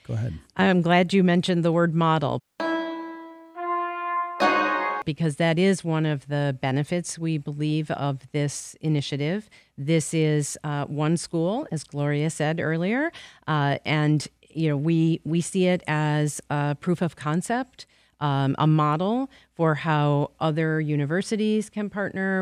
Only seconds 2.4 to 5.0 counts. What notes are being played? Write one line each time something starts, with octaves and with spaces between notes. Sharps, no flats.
E4
F4
D#4 F#4 G#4 C5 C#5 D#5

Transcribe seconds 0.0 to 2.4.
go ahead. I'm glad you mentioned the word model